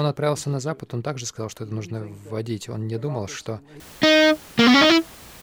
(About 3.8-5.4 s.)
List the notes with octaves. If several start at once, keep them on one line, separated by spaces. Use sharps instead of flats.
D#4
A#3
B3
C#4
D#4
E4